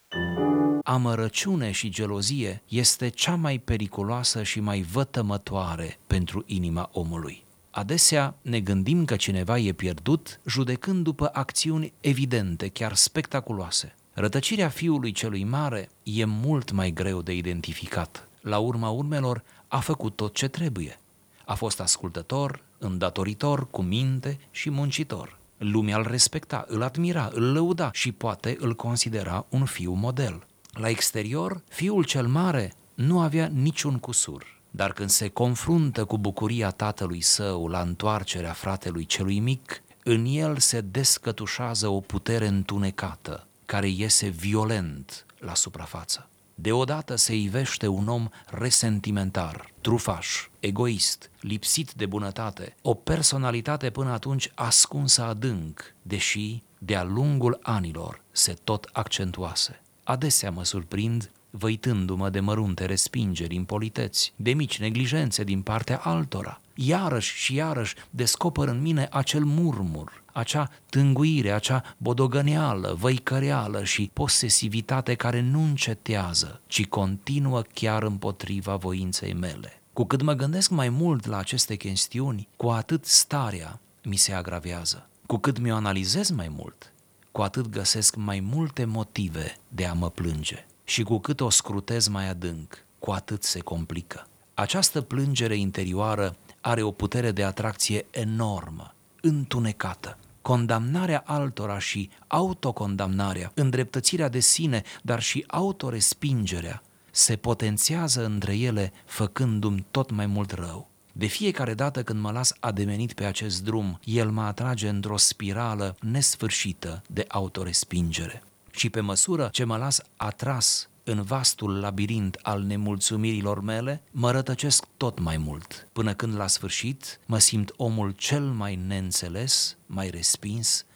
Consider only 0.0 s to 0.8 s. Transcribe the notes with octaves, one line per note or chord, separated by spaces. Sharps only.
F2 G3 A6 F#7
D3 E3 D4 F#4 G#4